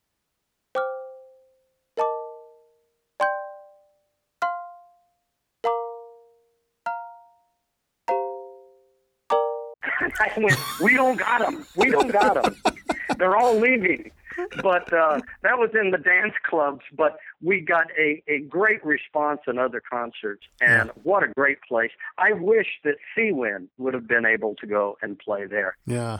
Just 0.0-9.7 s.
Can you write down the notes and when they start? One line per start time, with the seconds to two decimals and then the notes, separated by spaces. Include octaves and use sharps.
0.75 C5 G5 D6 F6
1.97 A#4 D#5 A5 D6
3.20 D5 G5 C6 G6
4.42 F5 C6 F6
5.64 A#4 F5 A#5 D6
6.86 F5 A#5 F6
8.08 G4 C5 F5 A#5
9.30 A#4 D5 G5 A#5 D6